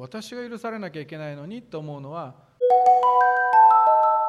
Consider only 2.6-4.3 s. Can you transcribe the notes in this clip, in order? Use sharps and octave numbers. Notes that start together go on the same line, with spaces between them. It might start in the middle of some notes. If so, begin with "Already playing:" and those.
Already playing: B4
F#5
F#5
B5
G6
G6
A5
E6
D#5
E6